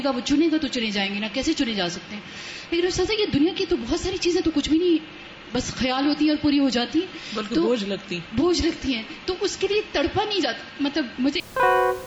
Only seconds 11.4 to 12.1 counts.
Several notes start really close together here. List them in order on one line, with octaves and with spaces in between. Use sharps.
C5 B4 F#4